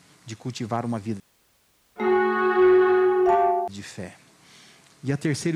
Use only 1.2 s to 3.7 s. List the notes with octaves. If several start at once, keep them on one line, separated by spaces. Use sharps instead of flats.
A3 F#4 G#4
G4 F5 A5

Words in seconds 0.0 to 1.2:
de cultivar uma vida